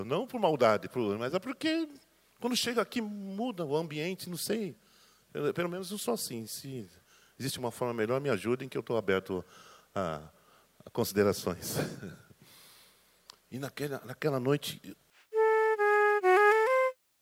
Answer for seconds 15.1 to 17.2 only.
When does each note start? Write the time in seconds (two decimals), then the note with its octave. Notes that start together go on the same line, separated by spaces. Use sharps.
15.34 A4
15.78 G#4
16.22 F#4
16.37 G#4
16.52 A4
16.67 C5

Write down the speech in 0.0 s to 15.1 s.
Não por maldade, por, mas é porque quando chega aqui muda o ambiente, não sei. Eu, pelo menos eu sou assim. Se existe uma forma melhor, me ajudem, que eu estou aberto a, a, considerações. E naquela, naquela noite,